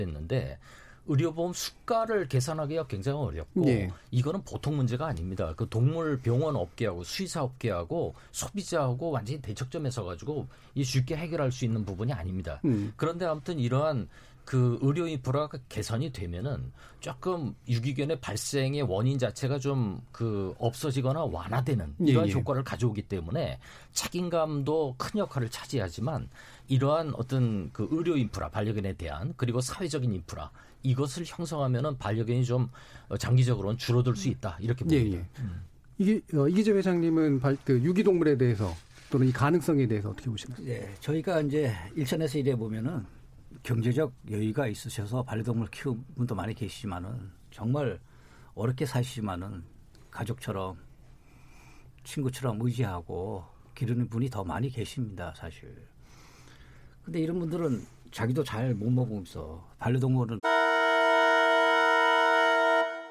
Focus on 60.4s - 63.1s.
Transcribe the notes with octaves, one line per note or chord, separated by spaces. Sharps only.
E4 A#4 F#5